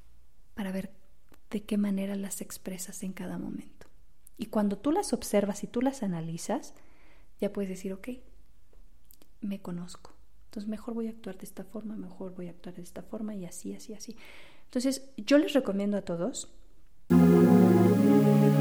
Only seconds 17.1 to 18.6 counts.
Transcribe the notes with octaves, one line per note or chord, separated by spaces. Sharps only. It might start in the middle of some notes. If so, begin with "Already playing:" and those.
Already playing: F2 F3 B3 F4 G#4
A2 F#3 B3 F4 G#4
D3 G#3 C#4 G#4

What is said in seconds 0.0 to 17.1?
para ver de qué manera las expresas en cada momento. Y cuando tú las observas y tú las analizas, ya puedes decir, ok, me conozco. Entonces mejor voy a actuar de esta forma, mejor voy a actuar de esta forma y así, así, así. Entonces yo les recomiendo a todos